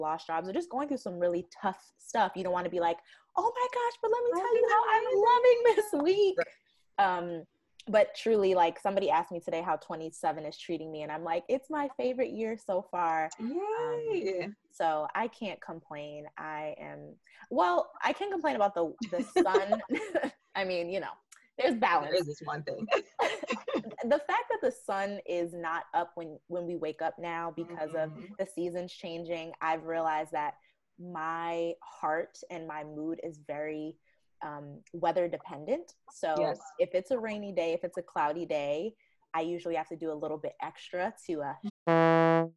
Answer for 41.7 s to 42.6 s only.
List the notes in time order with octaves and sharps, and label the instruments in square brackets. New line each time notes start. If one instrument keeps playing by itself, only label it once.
[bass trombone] E3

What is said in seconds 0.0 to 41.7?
lost jobs or just going through some really tough stuff, you don't want to be like, oh my gosh, but let me tell you how I'm loving this week. Um, but truly like somebody asked me today how 27 is treating me and i'm like it's my favorite year so far. Yay. Um, so i can't complain. I am well i can complain about the the sun. I mean you know there's balance there is this one thing. The fact that the sun is not up when when we wake up now because mm-hmm. of the seasons changing i've realized that my heart and my mood is very um, weather dependent. So yes. if it's a rainy day, if it's a cloudy day, I usually have to do a little bit extra to uh, mm-hmm.